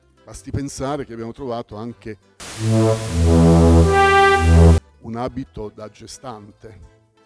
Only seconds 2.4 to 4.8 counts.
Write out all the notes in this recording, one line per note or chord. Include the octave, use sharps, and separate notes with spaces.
A2
E2
G4
E2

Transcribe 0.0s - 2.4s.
Basti pensare che abbiamo trovato anche